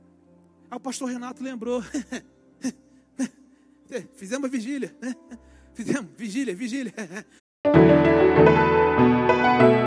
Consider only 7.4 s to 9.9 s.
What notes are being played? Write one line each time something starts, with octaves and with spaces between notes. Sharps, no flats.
D4
E2 D3 F#3 E4
D4
E4
F#4
E2 D3 A3 A4
B4
A4
B2 B3
B4
F#5
B2 A3 E5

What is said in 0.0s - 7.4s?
Aí o pastor Renato lembrou. Fizemos a vigília. Fizemos vigília, vigília.